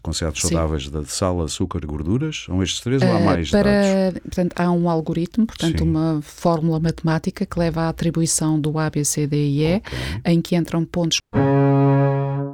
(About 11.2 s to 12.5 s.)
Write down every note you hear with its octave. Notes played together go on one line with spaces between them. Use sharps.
C#3